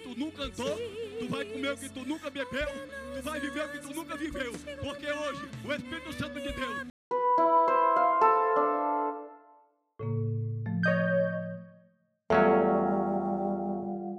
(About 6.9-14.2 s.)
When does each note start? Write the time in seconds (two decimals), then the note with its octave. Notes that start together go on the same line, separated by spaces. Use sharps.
7.11 B4
7.38 E4
7.68 C5
7.96 F5
8.21 A4
8.56 D4
9.99 A2 C#3 A#3
10.66 F3 A3
10.83 C#5 D#5 G6
12.30 E2 F#3 G3 A3 C#4 F4 F5 F#5